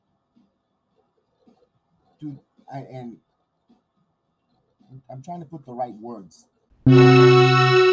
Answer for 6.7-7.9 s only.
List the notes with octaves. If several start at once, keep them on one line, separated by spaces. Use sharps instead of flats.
C3 F#4 E6